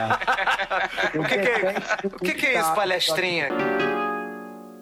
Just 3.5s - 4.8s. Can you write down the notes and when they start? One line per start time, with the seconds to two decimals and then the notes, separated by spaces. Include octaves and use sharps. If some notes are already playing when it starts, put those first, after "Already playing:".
Already playing: F#3 A#3 D4 F4
3.59 G4
3.79 G#4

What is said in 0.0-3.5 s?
O que que é- o que que é isso, palestrinha?